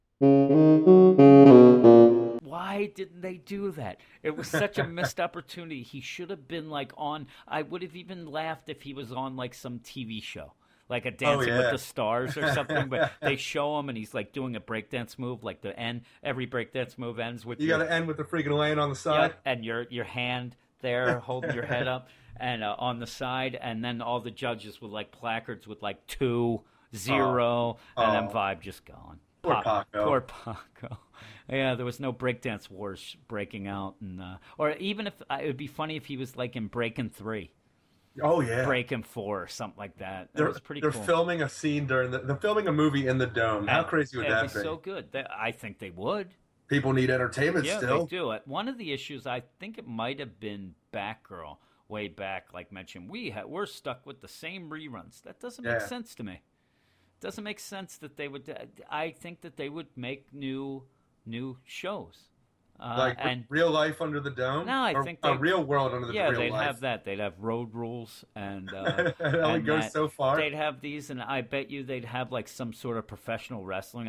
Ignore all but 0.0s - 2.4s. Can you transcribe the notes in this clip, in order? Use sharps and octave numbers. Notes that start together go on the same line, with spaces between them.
C#3
C#3
D#3
F#3
C#3
C#3
B2
A#2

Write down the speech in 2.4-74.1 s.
Why didn't they do that? It was such a missed opportunity. He should have been like on. I would have even laughed if he was on like some TV show, like a oh, Dancing Oh, yeah. with the Stars or something. but they show him and he's like doing a breakdance move, like the end. Every breakdance move ends with You got to end with the freaking laying on the side. Yep, and your your hand there holding your head up and uh, on the side, and then all the judges with like placards with like two, zero, and then Oh. Vibe just gone. Poor Paco. Poor Paco. Yeah, there was no breakdance wars breaking out, and uh, or even if it would be funny if he was like in Breaking Three, Oh yeah. Breaking Four, or something like that. That They're, was pretty cool. they're cool. filming a scene during the. They're filming a movie in the dome. How crazy would That'd be so good. That, I think they would. People need entertainment Yeah, still. they do. Uh, One of the issues, I think it might have been Batgirl way back, like mentioned. We ha- we're stuck with the same reruns. That doesn't make Yeah. sense to me. Doesn't make sense that they would. uh, I think that they would make new new shows. Uh, Like and real life under the dome. No, I Or think a they- real world under the yeah, real they'd life. have that. They'd have road rules, and uh, only goes so far. They'd have these, and I bet you they'd have like some sort of professional wrestling.